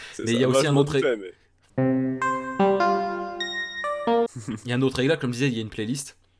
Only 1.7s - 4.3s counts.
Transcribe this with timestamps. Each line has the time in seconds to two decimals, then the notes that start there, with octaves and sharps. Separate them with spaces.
1.78 C3
2.22 C5
2.59 G3
2.80 F4
3.40 A#6
3.84 D5
4.07 A#3